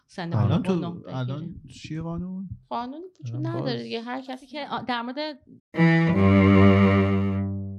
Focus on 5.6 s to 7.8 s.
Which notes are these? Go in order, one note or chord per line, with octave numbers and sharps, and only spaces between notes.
E3
G2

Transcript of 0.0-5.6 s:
سن الان تو الان چیه قانون؟ قانون نداره دیگه. هر کسی که در مورد